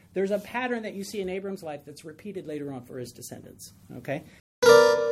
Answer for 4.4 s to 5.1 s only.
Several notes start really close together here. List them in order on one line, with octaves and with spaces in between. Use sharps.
B4 A#4 D5